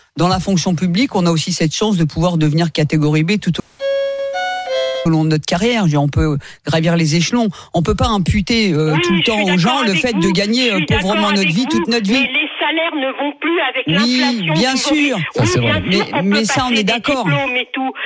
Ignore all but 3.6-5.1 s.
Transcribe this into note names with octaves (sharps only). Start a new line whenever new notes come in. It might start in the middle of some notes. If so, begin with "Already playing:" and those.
C#5
F#5
C5 E5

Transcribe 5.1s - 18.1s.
au long de notre carrière. Je veux dire, On peut gravir les échelons. On peut pas imputer euh, Oui, tout le temps aux gens le fait vous. de gagner euh, pauvrement notre vie vous, toute notre vie. Mais les salaires ne vont plus avec Oui, l'inflation. bien sûr. Ça, oui, vrai. bien sûr Mais- qu'on mais peut ça, on est des d'accord. diplômes et tout.